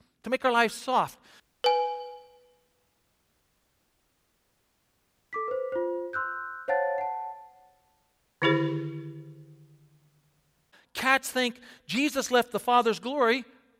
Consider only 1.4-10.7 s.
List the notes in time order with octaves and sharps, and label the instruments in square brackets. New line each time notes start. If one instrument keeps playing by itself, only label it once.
[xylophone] B4 G#5
[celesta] A4 D6 B6
B4 C5
F4 C5
C6 E6 F#6 G6
C5 C#5 F5 F#5 A5 A6
F#5 A5
[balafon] D3 D#3 E4 G4 G#4 C5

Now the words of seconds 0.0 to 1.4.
to make our lives soft.